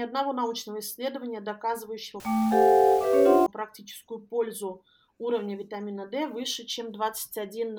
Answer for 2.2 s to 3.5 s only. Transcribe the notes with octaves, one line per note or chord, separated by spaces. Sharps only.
A3 G5 D6
G4 A4 C5 F5 F#5 G#5
G4 B4 E5 D6
C#4 G4 C5 C#5
D4 F4 E5 F#5 C6